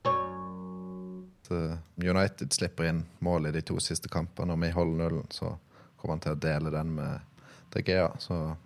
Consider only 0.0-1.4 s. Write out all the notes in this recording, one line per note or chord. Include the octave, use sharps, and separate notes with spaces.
F#2 C#5